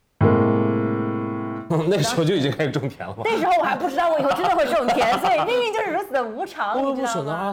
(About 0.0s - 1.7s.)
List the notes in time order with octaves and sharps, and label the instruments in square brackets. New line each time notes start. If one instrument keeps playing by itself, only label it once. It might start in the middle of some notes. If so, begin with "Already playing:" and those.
[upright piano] A2 C3 G#3 A#3